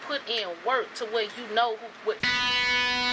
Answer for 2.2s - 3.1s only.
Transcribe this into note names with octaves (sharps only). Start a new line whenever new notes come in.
B3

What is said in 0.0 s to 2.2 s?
put in work to where you know who, what